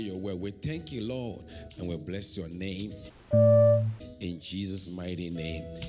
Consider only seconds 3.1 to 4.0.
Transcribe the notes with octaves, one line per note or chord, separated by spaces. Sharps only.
A2 D5